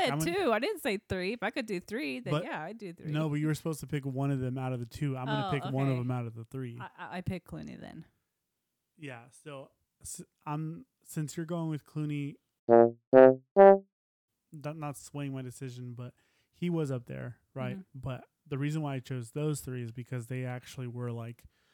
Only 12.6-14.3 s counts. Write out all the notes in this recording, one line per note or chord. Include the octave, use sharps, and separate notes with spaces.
A#2
C3
G3